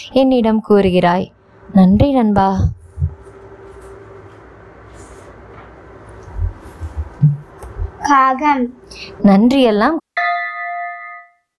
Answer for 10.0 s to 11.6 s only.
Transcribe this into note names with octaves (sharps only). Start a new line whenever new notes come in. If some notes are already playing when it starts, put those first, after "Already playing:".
F5 D#6 A6 B6 C7